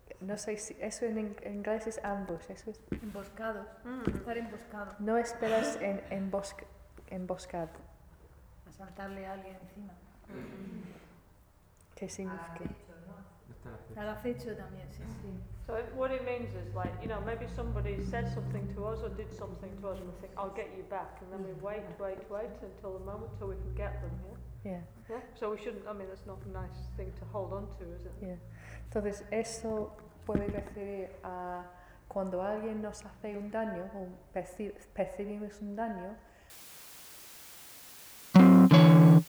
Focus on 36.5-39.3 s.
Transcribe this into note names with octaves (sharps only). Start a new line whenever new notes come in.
F#3 C4
D3 E3 C#5